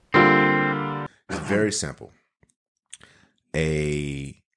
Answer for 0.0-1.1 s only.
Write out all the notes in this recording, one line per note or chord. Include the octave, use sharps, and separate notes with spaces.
D3 G3 A#3 C4 F4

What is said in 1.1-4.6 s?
it's very simple. A